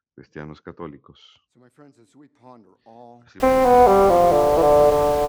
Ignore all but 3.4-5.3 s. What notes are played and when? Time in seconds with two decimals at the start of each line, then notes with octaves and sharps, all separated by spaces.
3.42 C4
3.65 B3
3.87 G3
4.10 F3
4.31 D3
4.57 E3
4.62 D3
4.91 D3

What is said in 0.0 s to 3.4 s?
cristianos católicos. Así